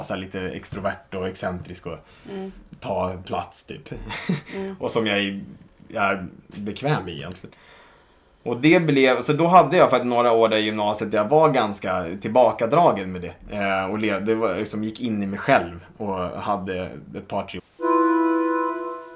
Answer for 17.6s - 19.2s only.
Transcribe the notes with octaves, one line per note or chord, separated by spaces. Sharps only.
E4 F4 B4